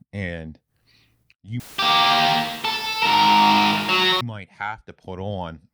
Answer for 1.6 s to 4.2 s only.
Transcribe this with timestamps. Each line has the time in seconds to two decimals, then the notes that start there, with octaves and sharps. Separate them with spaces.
1.79 A#3 G4
2.65 A4
3.03 G#2 A#4
3.89 F#3